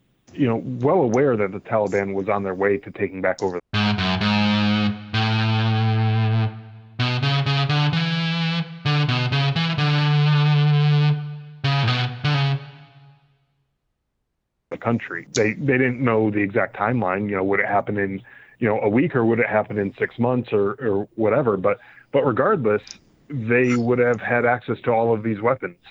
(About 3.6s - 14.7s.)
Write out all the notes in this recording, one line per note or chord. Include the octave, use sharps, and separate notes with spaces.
G#2
F#2
G#2
A2
B2
C#3
C#3
D3
E3
D3
B2
C#3
E3
D3
C#3
A2
B2
D3
C#3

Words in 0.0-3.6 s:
you know well aware that the Taliban was on their way to taking back over